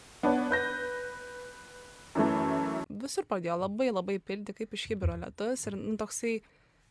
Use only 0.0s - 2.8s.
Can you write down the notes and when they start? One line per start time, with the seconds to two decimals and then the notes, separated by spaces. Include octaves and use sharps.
0.23 B3 D4 C#5
0.51 B4 G6 A#6
2.15 F#2 E3 A3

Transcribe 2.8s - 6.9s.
visur pradėjo labai labai pilti kaip iš kibiro lietus ir nu, toksai